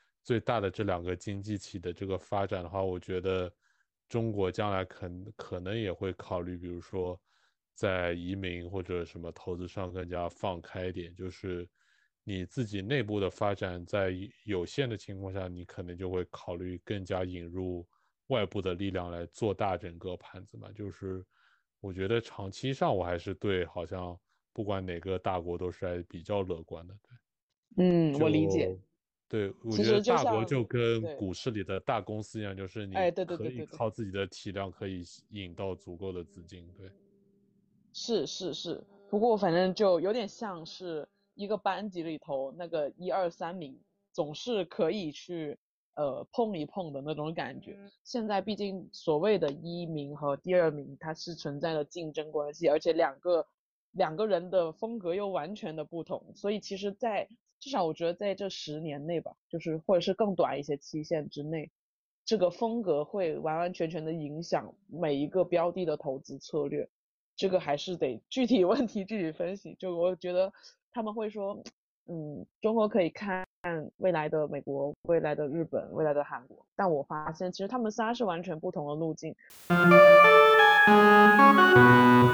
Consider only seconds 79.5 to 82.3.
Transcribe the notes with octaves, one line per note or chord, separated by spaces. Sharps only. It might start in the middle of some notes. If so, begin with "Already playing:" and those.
F3
D5
A4
G#5
G#3
C#4
F#4
B2